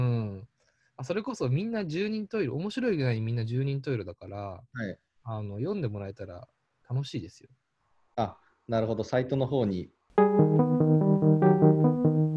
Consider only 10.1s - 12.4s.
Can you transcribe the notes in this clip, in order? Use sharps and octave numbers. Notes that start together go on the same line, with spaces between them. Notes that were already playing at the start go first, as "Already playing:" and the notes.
G3 G#4
D#3
B3
D#3
G3
D#3
F#3 G4
D#3
B3
D#3